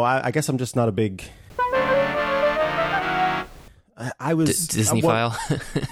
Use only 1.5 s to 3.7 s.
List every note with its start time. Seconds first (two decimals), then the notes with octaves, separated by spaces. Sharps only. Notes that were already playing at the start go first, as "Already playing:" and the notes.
1.59 B4
1.71 C#3 F#3 A3 D4 C5
1.88 C5
1.94 C#5
2.14 F3 A3 D4 F4 D5
2.28 C#5
2.43 D5
2.56 D3 F3 A#3 D#4 D#5
2.78 E5
2.93 G5
2.98 D#3 F#3 A#3 C#4 E4 F#5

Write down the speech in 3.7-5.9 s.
I, I was D- Disneyphile.